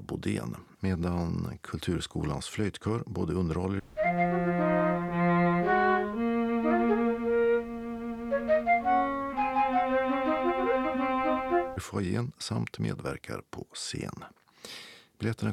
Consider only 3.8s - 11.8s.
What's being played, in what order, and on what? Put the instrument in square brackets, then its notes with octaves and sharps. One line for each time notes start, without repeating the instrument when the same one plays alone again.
[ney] D#5
[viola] F3 [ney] F5
[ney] F5
F#4
F4
D#4
[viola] F3
[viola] G#3 [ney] F#4
[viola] A#3
[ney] D#4
F4
G#4
A#4
[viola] A#3 [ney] A#4
[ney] C#5
D#5
F5
[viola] C#4 [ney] F#5
[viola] C4 [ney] G#5
[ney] G#5
F#5
C5
C#4
D#4
F4
F#4
A#4
C5
D#4
[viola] C4 [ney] C#4
[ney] D#4
F4